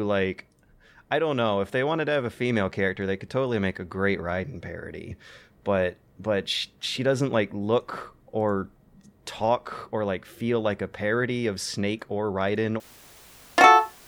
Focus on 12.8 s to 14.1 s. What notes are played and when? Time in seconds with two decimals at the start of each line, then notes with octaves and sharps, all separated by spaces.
13.58 F4
13.61 F#4
13.64 A4